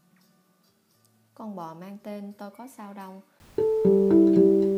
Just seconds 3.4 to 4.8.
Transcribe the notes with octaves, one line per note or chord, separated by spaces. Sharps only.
A4
G3
E4
G3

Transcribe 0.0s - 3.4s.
Con bò mang tên tôi có sao đâu.